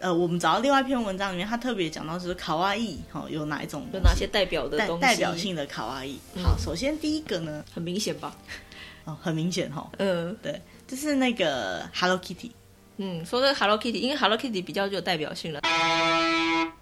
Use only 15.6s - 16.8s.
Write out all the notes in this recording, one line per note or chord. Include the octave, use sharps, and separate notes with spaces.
E4 G#5